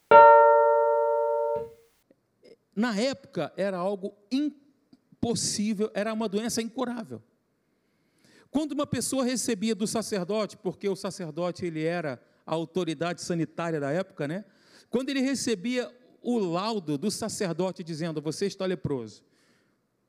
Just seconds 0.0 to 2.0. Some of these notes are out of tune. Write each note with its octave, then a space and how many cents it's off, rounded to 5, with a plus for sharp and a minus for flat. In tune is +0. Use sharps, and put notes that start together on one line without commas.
A#4 -30 D5 -10